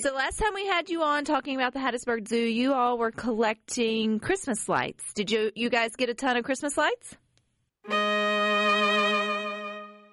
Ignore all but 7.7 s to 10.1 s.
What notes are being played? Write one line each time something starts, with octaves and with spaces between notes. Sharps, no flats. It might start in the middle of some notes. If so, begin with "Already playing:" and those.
G#3 D#5